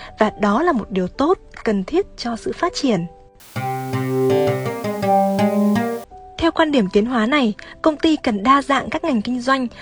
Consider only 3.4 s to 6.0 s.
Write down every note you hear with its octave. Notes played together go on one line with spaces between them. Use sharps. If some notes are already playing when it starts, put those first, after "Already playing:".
C3
C3
D3
C3
A#3
G#3
G3
G#3
A#3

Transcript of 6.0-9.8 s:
Theo quan điểm tiến hóa này, công ty cần đa dạng các ngành kinh doanh